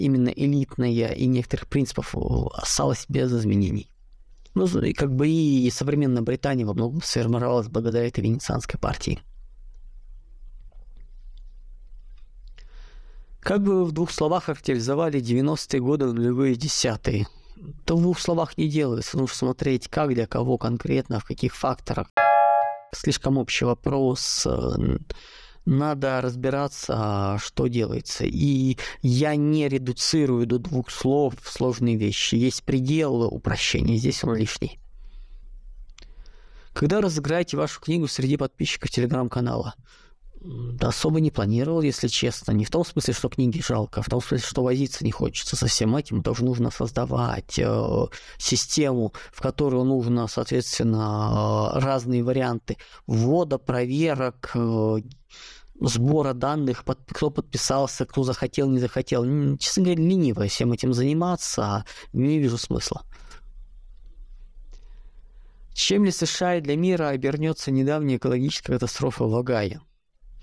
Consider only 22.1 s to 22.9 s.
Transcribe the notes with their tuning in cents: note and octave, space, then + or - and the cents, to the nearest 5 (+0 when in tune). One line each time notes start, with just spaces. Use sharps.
D5 -20 F5 -35 G#5 +0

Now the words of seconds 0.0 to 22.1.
именно элитная и некоторых принципов осталась без изменений. Ну, и как бы и современная Британия во многом сформировалась благодаря этой венецианской партии. Как бы вы в двух словах характеризовали 90-е годы, нулевые десятые? То в двух словах не делается. Нужно смотреть, как, для кого конкретно, в каких факторах.